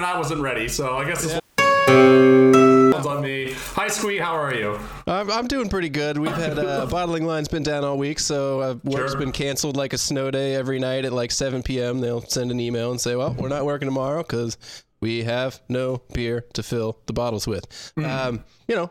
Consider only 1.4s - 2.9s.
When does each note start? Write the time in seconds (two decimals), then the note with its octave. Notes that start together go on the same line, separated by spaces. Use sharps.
1.58 C#5
1.87 C3
2.53 E5